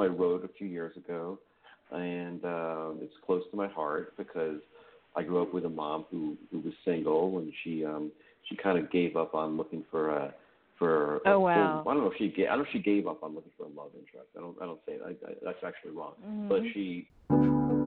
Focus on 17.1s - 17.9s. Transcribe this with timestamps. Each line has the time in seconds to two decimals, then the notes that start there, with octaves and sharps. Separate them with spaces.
17.30 D2 D3 B3
17.69 D3 B3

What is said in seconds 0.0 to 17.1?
I wrote a few years ago, and um, it's close to my heart because I grew up with a mom who who was single, and she um she kind of gave up on looking for a for a Oh, wow. full- I don't know if she ga- I don't know if she gave up on looking for a love interest. I don't I don't say that. I, I, that's actually wrong. Mhm. But she